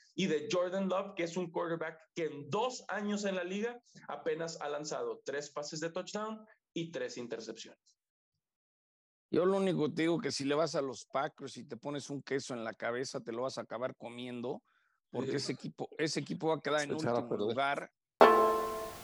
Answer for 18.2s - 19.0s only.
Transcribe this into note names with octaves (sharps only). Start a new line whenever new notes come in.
A3 E4 F4